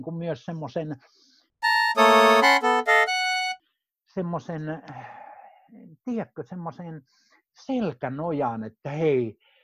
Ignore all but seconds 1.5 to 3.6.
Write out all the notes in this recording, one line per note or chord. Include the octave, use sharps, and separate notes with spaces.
A5 A#5
A3 A#3 A4 C#5 D#6
C#4 F#5 A5 B5 C6
B3 A4
A4 D#5 F5
F#5 F#6